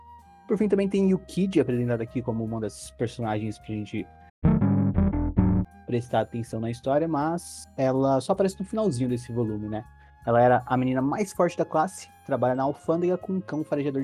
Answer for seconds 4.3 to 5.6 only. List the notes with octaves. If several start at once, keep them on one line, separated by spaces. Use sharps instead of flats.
F1 D#3 F#3 A3
G#2 D3 G3 C#4
F1 E2 G3
E1 D4
D#1 G#2 F#3 D4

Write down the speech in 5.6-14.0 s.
prestar atenção na história, mas ela só aparece no finalzinho desse volume, né? Ela era a menina mais forte da classe, trabalha na alfândega com um cão farejador